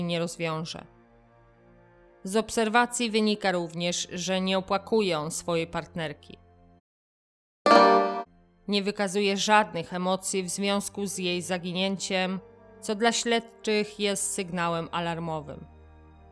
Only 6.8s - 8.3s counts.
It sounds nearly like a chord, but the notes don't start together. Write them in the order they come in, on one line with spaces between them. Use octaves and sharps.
D4 A#3 G3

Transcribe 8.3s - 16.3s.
Nie wykazuje żadnych emocji w związku z jej zaginięciem, co dla śledczych jest sygnałem alarmowym.